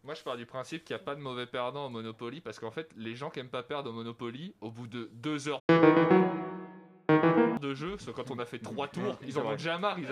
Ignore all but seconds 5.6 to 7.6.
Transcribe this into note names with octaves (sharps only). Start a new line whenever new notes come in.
E3
D#3
E3
F#3
D#3
E3
A#3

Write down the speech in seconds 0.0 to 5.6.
Moi je pars du principe qu'il n'y a pas de mauvais perdant au Monopoly parce qu'en fait les gens qui aiment pas perdre au Monopoly, au bout de deux heures